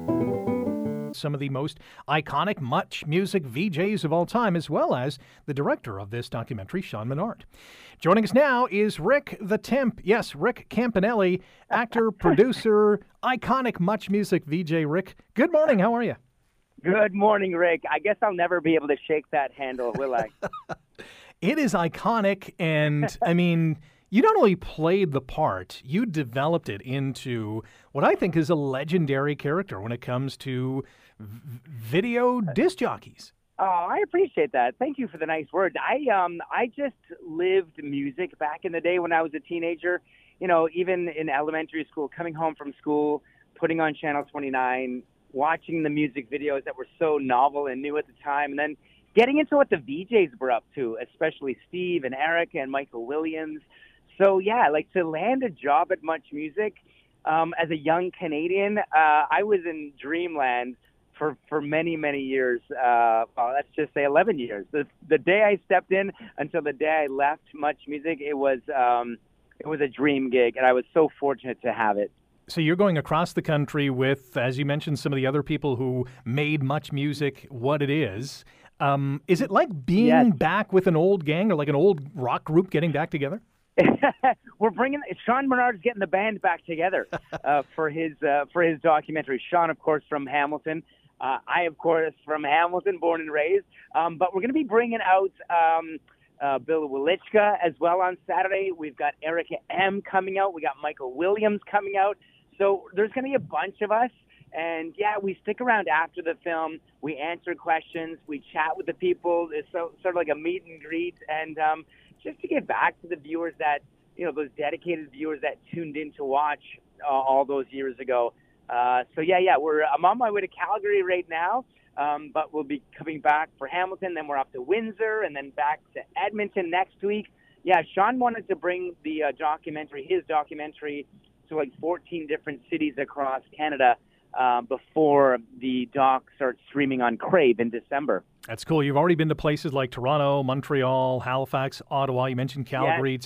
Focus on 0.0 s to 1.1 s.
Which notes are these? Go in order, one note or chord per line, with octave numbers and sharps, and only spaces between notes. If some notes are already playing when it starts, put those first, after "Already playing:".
Already playing: E2
B2 E4
B3
G3
C4
F#2 B3
A3 D4
D3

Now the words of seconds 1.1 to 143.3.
some of the most iconic much music VJs of all time, as well as the director of this documentary, Sean Menard. Joining us now is Rick the Temp. Yes, Rick Campanelli, actor, producer, iconic much music VJ. Rick, good morning. How are you? Good morning, Rick. I guess I'll never be able to shake that handle, will I? it is iconic, and I mean, you not only played the part, you developed it into what I think is a legendary character when it comes to v- video disc jockeys. Oh, I appreciate that. Thank you for the nice words. I um I just lived music back in the day when I was a teenager. You know, even in elementary school, coming home from school, putting on Channel 29, watching the music videos that were so novel and new at the time, and then getting into what the VJs were up to, especially Steve and Eric and Michael Williams so yeah, like to land a job at Much Music um, as a young Canadian, uh, I was in dreamland for for many many years. Uh, well, let's just say 11 years. The the day I stepped in until the day I left Much Music, it was um, it was a dream gig, and I was so fortunate to have it. So you're going across the country with, as you mentioned, some of the other people who made Much Music what it is. Um, is it like being yes. back with an old gang or like an old rock group getting back together? we're bringing Sean Menard's getting the band back together uh, for his uh, for his documentary. Sean, of course, from Hamilton. Uh, I, of course, from Hamilton, born and raised. Um, but we're going to be bringing out um, uh, Bill Welychka as well on Saturday. We've got Erica M coming out. We got Michael Williams coming out. So there's going to be a bunch of us. And yeah, we stick around after the film. We answer questions. We chat with the people. It's so, sort of like a meet and greet. And um, just to get back to the viewers that you know those dedicated viewers that tuned in to watch uh, all those years ago. Uh, so yeah, yeah, we're I'm on my way to Calgary right now, um, but we'll be coming back for Hamilton. Then we're off to Windsor, and then back to Edmonton next week. Yeah, Sean wanted to bring the uh, documentary, his documentary, to like 14 different cities across Canada uh, before the doc starts streaming on Crave in December. That's cool. You've already been to places like Toronto, Montreal, Halifax, Ottawa. You mentioned Calgary yes.